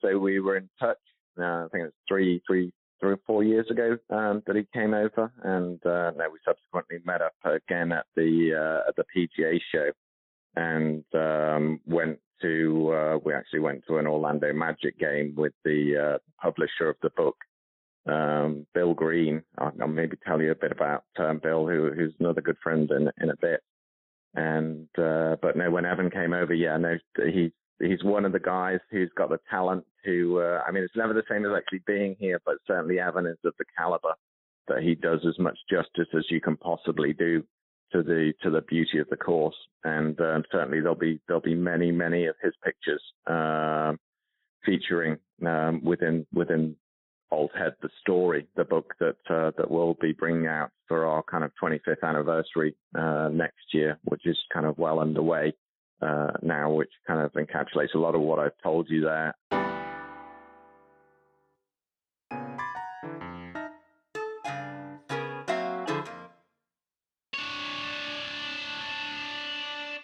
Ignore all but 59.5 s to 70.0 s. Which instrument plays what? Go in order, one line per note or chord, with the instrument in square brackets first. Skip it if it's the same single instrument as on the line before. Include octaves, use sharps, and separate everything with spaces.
[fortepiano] D2 E3 G3 B3 D4
[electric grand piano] A#2 C#3 B3 G#5 D#7
B5 C6 D6 G#6 A6
F#5 A#5
D3 E3
F2
D#4 E5 A5 F6 A#6
[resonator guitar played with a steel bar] A4
G2 C#3 D4 F5 G#5
C#3 B3 C#4 G#4 A#4
F#3 A#3 C4 F#4 E5 F5
D3 F3 E4 G#4 A4 C5
F2 A#3
[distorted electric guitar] D4 C#5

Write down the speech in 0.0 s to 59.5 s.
So we were in touch. Uh, I think it was three, three, three or four years ago um, that he came over, and uh, we subsequently met up again at the uh, at the PGA show, and um, went to uh, we actually went to an Orlando Magic game with the uh, publisher of the book, um, Bill Green. I'll, I'll, maybe tell you a bit about um, Bill, who, who's another good friend in, in a bit. And, uh, but no, when Evan came over, yeah, no, he's, he's one of the guys who's got the talent to, uh, I mean, it's never the same as actually being here, but certainly Evan is of the caliber that he does as much justice as you can possibly do to the, to the beauty of the course. And, um, certainly there'll be, there'll be many, many of his pictures, um, featuring, um, within, within Old Head, the story, the book that uh, that we'll be bringing out for our kind of 25th anniversary uh, next year, which is kind of well underway uh, now, which kind of encapsulates a lot of what I've told you there,